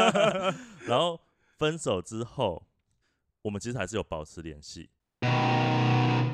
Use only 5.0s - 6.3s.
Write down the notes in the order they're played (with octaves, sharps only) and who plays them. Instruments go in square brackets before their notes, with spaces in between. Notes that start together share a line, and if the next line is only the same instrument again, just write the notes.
[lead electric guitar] B2 D#3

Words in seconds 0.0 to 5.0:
然后分手之后，我们其实还是有保持联系。